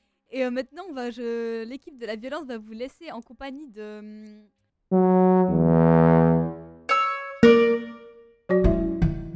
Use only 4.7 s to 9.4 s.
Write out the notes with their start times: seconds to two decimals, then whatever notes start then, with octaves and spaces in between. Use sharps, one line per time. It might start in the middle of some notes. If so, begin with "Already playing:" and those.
4.92 F#3
5.49 E2
6.89 C#5 E6
7.43 A#3 A#4 D5
8.49 F#3 F#4 D5
8.64 G#3 C#4 E4 E5
9.02 D#3